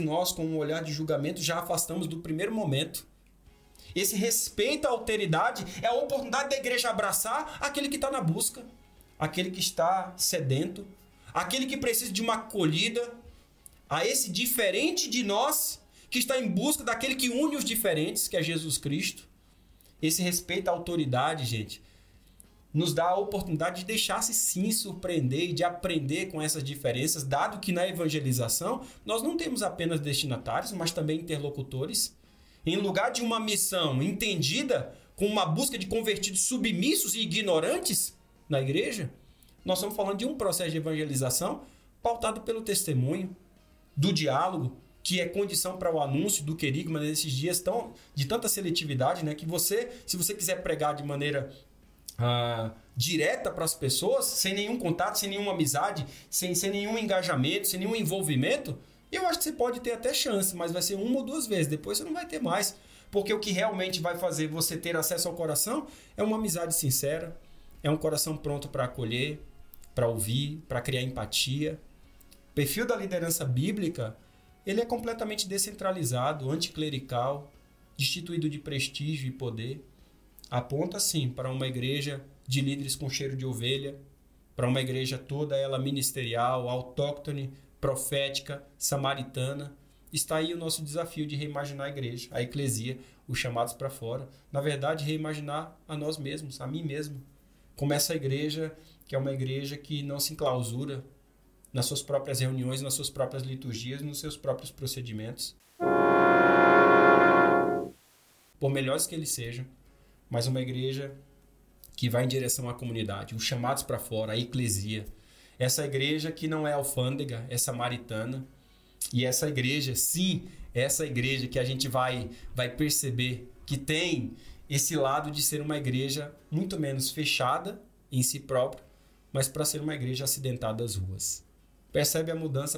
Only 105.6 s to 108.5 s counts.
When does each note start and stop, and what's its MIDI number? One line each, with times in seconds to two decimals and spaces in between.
105.82 107.86 36
105.82 107.86 44
105.82 107.86 49
105.82 107.86 54
105.82 107.86 65